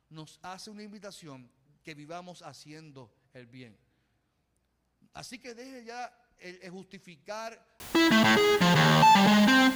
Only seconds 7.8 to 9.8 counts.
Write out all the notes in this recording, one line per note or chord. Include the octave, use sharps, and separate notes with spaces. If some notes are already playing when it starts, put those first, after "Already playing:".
E4
A3
A2
G#4
F3
D#2
A5
G3
G#3
C4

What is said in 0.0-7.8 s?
nos hace una invitación que vivamos haciendo el bien. Así que deje ya el, justificar